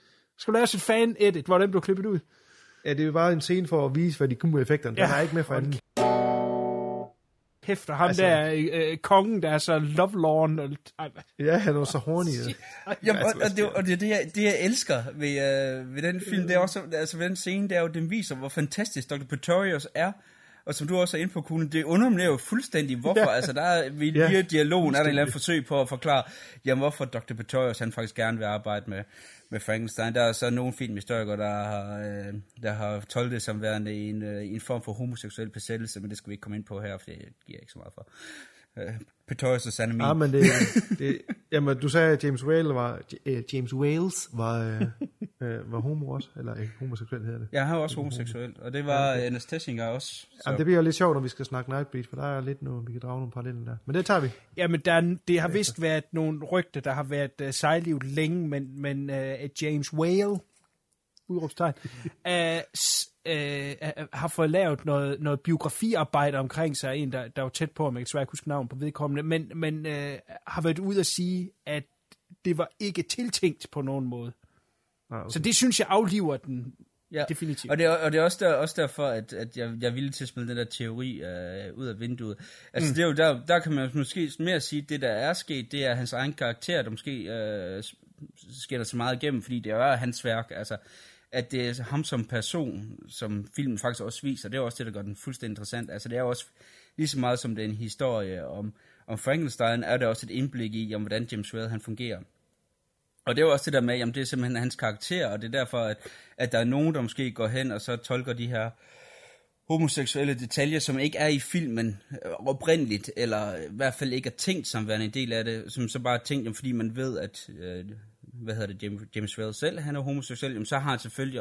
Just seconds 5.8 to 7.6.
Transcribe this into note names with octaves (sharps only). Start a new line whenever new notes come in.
B2 G3 F#4 A4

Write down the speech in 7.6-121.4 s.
kæft, og ham altså, der øh, kongen, der er så lovelorn. Og, ej, Ja, han var så horny. Ja. Jamen, og, og, det, og det er det, jeg, det, jeg elsker ved, øh, ved den film, det er også, altså ved den scene, det er jo, den viser, hvor fantastisk Dr. Pretorius er, og som du også er inde på, Kuhn, det underminerer jo fuldstændig, hvorfor, Ja. altså der er, via Ja, dialogen er der en eller anden forsøg på at forklare, jamen hvorfor Dr. Pretorius, han faktisk gerne vil arbejde med, med Frankenstein. Der er så nogle filmhistorikere, der har, øh, der har tolket det som værende en, øh, en form for homoseksuel besættelse, men det skal vi ikke komme ind på her, for det giver ikke så meget for. Øh, Pretorius' anatomy. Ja, men det, det, jamen, du sagde, at James Whale var, øh, James Wales var, øh, øh, var homo også, eller ikke homoseksuel hedder det. Ja, han er også homoseksuel, og det var ja, Ernest Tessinger også. Så. Jamen, det bliver lidt sjovt, når vi skal snakke Nightbreed, for der er lidt noget, vi kan drage nogle paralleller der. Men det tager vi. Jamen, der, er- det har vist været nogle rygter, der har været uh, sejlivet længe, men, men uh, James Whale, udråbstegn, uh, s, uh, uh, har fået lavet noget, noget biografiarbejde omkring sig, en, der, der var tæt på, om jeg kan ikke huske navn på vedkommende, men, men uh, har været ude at sige, at det var ikke tiltænkt på nogen måde. Ah, okay. Så det synes jeg afliver den Ja, definitivt. og det er, og det er også, der, også derfor, at, at jeg, jeg er villig til at smide den der teori øh, ud af vinduet. Altså, Mm. det er jo der, der kan man måske mere sige, at det der er sket, det er hans egen karakter, der måske øh, s- sker så meget igennem, fordi det er hans værk. Altså, at det er ham som person, som filmen faktisk også viser, det er også det, der gør den fuldstændig interessant. Altså, det er også lige så meget som det er en historie om, om Frankenstein, er det også et indblik i, om hvordan James Whale han fungerer. Og det er jo også det der med, jamen det er simpelthen hans karakter, og det er derfor, at, at der er nogen, der måske går hen og så tolker de her homoseksuelle detaljer, som ikke er i filmen øh, oprindeligt, eller i hvert fald ikke er tænkt som værende en del af det, som så bare er tænkt, fordi man ved, at, øh, hvad hedder det, James, James Whale selv, han er homoseksuel, jamen, så har han selvfølgelig